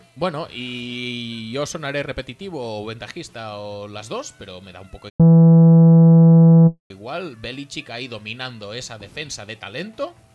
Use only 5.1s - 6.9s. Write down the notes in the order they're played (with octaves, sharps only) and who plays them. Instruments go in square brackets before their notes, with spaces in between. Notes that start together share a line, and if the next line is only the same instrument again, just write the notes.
[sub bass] E3